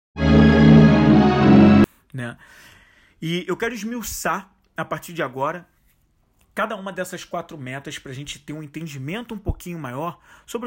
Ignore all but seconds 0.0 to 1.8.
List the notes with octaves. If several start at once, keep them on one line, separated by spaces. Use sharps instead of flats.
D#2 D#3 A3 C#4 G#4 G#5
C#3 G#3 D#4
F#4 F#5
F#2 C#3 G#3 C#4 E4 E5